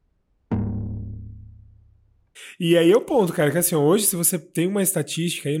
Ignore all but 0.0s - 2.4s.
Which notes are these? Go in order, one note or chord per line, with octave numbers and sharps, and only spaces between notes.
D1 G#2 G3 A#3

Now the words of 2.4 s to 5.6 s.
E aí é o ponto, cara, que assim, hoje, se você tem uma estatística, eu